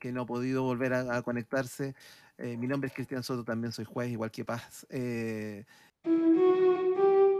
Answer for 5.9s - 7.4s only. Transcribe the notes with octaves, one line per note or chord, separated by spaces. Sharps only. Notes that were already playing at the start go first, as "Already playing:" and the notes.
E4
F#4
G4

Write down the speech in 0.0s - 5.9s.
que no ha podido volver a, conectarse. Eh, mi nombre es Cristian Soto, también soy juez, igual que Paz. Eh,